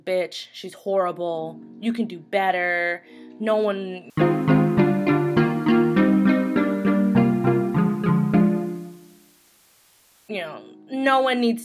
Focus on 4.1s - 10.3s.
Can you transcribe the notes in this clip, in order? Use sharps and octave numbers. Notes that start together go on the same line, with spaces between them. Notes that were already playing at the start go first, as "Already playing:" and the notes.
D#3 G#3 C4 F4
D#3 G#3 C4 F4
D3 G3 D4 F4
D3 G3 D4 F4
D#3 A#3 F4
D#3 A#3 F4
G3 C4 D#4
G3 C4 D#4
G3 A#3 D4
G3 A#3 D4
C3 G3 A#3 F4
C3 G3 A#3 F4
D3 F3 G#3
D3 F3 G#3
F3 G#3 D4 F4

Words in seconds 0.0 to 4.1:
bitch. She's horrible. You can do better. No one,